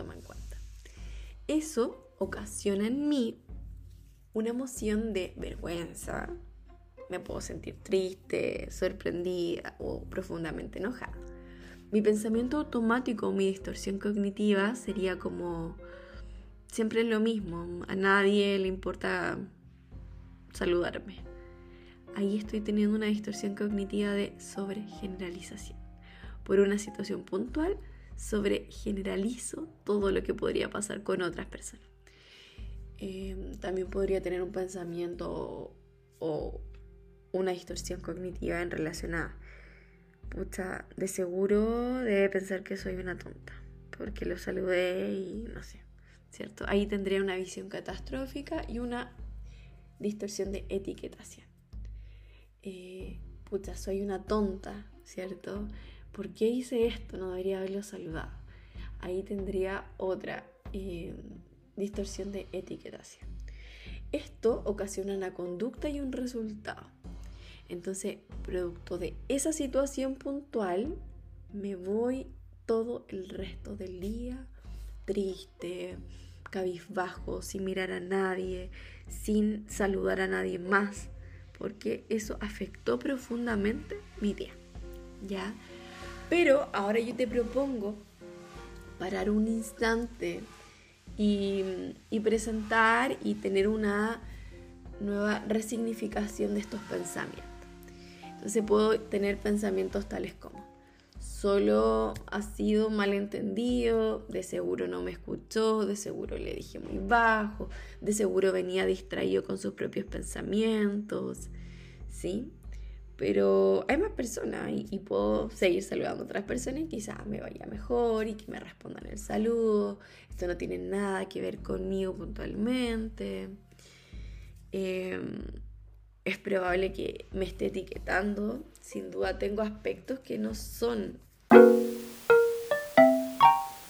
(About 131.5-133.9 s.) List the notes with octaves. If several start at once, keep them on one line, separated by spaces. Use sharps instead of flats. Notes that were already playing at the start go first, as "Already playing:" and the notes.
A#3 C#4 F#4 G#4 A#4 B4
A#4
D5
C4 E5
G5 A#5 C#6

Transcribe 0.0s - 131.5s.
toma en cuenta. Eso ocasiona en mí una emoción de vergüenza, me puedo sentir triste, sorprendida o profundamente enojada. Mi pensamiento automático mi distorsión cognitiva sería como siempre lo mismo, a nadie le importa saludarme. Ahí estoy teniendo una distorsión cognitiva de sobregeneralización. Por una situación puntual, sobregeneralizo todo lo que podría pasar con otras personas. Em, también podría tener un pensamiento o una distorsión cognitiva en relación a, pucha, de seguro debe pensar que soy una tonta, porque lo saludé y no sé, ¿cierto? Ahí tendría una visión catastrófica y una distorsión de etiquetación. Eh, pucha, soy una tonta, ¿cierto? ¿Por qué hice esto? No debería haberlo saludado. Ahí tendría otra eh, distorsión de etiquetación. Esto ocasiona una conducta y un resultado. Entonces, producto de esa situación puntual, me voy todo el resto del día triste, cabizbajo, sin mirar a nadie, sin saludar a nadie más, porque eso afectó profundamente mi día. ¿Ya? Pero ahora yo te propongo parar un instante y, presentar y tener una nueva resignificación de estos pensamientos. Entonces puedo tener pensamientos tales como, solo ha sido malentendido, de seguro no me escuchó, de seguro le dije muy bajo, de seguro venía distraído con sus propios pensamientos, ¿sí? Pero hay más personas y, puedo seguir saludando a otras personas y quizás me vaya mejor y que me respondan el saludo. Esto no tiene nada que ver conmigo puntualmente. Eh, es probable que me esté etiquetando. Sin duda tengo aspectos que no son